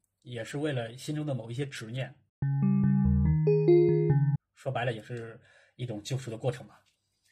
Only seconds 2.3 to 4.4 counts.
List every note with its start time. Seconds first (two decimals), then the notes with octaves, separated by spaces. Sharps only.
2.42 C#3
2.62 G3
2.84 C#3
3.05 D#2
3.25 D#3
3.47 G#4
3.68 F4
3.89 D#3
4.10 C#3